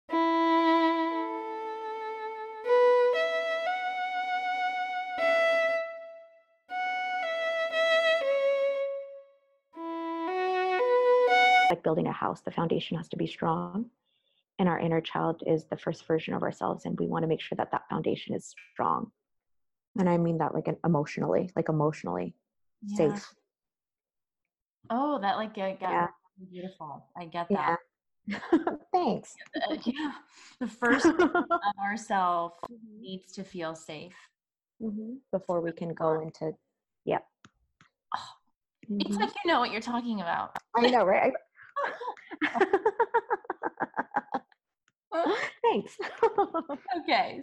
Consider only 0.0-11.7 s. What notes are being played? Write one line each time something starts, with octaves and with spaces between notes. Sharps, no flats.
E4
A4
B4
E5
F#5
E5
F#5
E5
E5
C#5
E4
F#4
B4
F#5